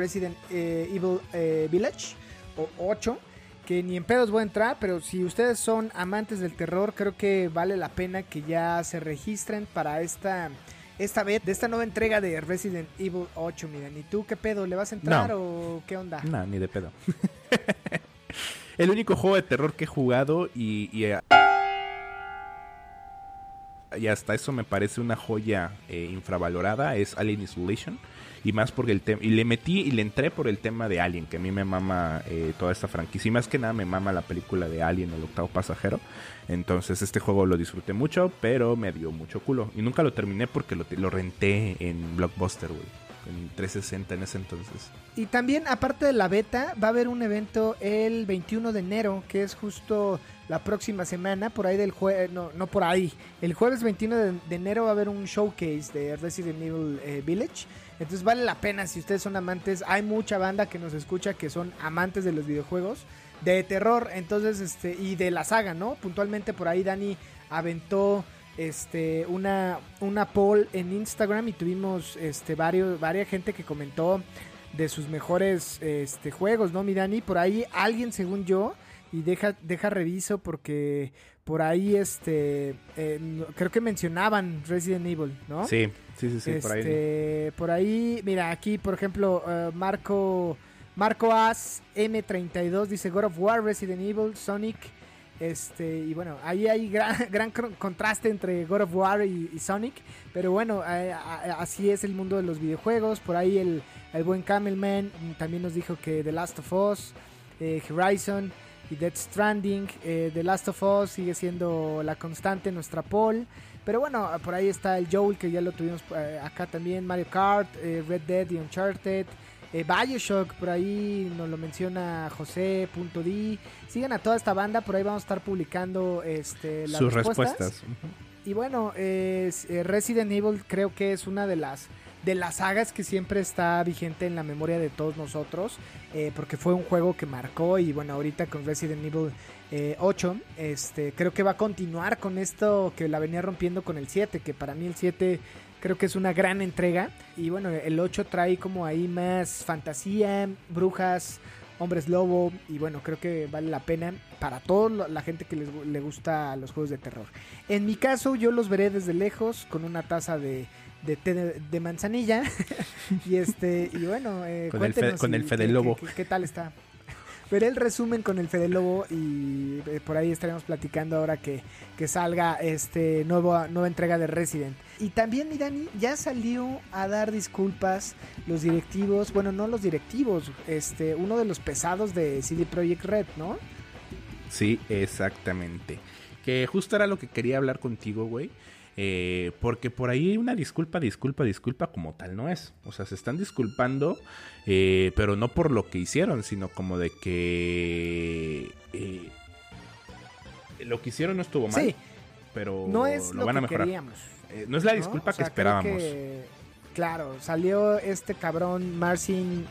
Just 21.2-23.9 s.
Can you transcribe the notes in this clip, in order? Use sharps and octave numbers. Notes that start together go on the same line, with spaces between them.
G4 F5 F#5 G#5 F6